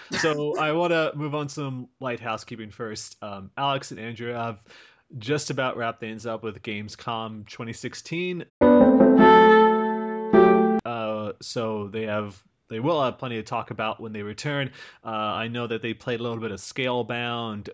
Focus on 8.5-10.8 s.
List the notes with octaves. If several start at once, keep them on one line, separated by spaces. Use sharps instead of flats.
B3 D4
A3 C4
A3 C4
F#3 A3 A4
F#3 A3 G4